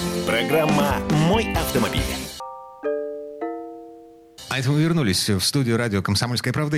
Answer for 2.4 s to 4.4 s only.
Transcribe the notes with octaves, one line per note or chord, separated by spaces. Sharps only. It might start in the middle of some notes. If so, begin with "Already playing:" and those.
Already playing: C5 G5 A#5 D6
D4 A4 D5
E4 A#4 F5